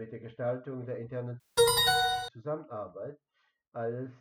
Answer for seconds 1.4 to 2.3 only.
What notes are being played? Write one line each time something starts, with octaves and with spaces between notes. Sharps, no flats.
A#4
B5
A#5
F#5